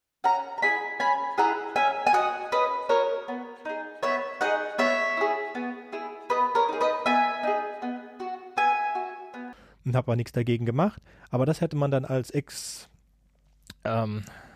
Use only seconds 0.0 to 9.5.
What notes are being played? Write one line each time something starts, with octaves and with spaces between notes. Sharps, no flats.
C#4 F#5 A#5
A#5
E4 G#4 G#5 B5
C#4 G#5 B5
E4 G#4 F#5 A#5
C#4 E5 G#5
G#5
F#4 D#5 F#5
C#4 B4 D#5
F#4 A#4 C#5
B3
D#4 G#4
B3 C#5 E5
D#4 G#4 D#5 F#5
B3 C#5 E5
E4 G#4
B3
E4 G#4
B3 B4 D#5
A#4 C#5
D#4 G#4
B4 D#5
B3 E5 G#5
D#4 G#4
B3
F#4
B3 E5 G#5
F#4
B3